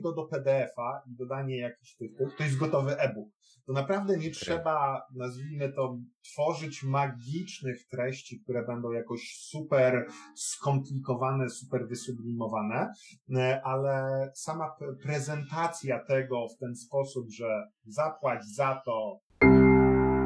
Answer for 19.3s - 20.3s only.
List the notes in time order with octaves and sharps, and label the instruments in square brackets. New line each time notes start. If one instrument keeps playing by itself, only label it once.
[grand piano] C2 C3 G3 C7